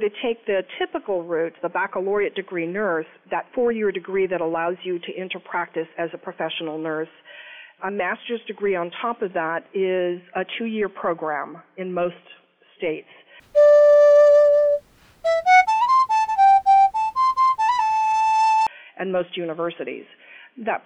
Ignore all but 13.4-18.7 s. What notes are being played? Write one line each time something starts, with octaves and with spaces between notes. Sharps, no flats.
D5
E5
F#5
A5
B5
C6
A5
A5
G5
G5
A5
C6
C6
A5
B5
A5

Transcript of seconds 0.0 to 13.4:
to take the typical route, the baccalaureate degree nurse, that four-year degree that allows you to enter practice as a professional nurse, a master's degree on top of that is a two-year program in most states